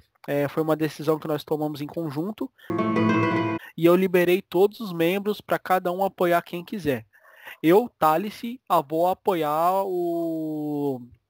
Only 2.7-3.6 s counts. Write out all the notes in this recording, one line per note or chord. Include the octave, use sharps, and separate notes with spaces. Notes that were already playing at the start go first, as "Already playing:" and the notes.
Already playing: A2 F3
A3
A2 B4
A2 C5
B4
F3
B4